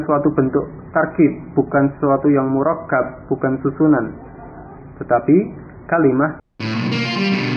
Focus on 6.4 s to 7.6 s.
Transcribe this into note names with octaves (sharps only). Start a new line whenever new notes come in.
A2
B1 A#2
A#3
F4
G3
B2 D3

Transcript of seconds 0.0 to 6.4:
suatu bentuk tarkib, bukan sesuatu yang murakkab, bukan susunan. Tetapi kalimah